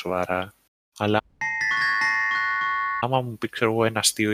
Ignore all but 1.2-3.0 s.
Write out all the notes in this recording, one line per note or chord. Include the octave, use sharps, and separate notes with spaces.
A5 A#6 C7
A6 B6
C#6 F#6
A6
G#6 A#6
A5 A#6 C7
C#6 F#6
C#6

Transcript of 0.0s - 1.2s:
σοβαρά. Αλλά